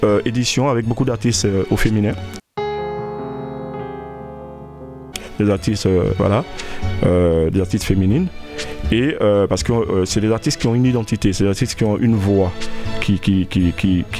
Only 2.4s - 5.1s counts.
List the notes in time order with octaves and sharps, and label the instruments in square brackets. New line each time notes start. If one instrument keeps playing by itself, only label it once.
[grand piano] D2 G#4
F3
D2
C3
D2
F3
G#4
D2 G4
C3
D2
F3
D2
C3